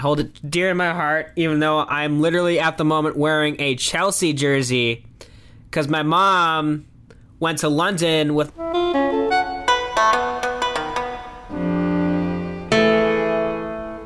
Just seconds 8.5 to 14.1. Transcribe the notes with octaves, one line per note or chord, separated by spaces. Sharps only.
E4
F4
C#4
A4
F#5
B4
A3
B3
B3
B4
D#3
B3
F2 D4 G4
E3 A3 G#4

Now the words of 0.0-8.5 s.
hold it dear in my heart, even though I'm literally at the moment wearing a Chelsea jersey because my mom went to London with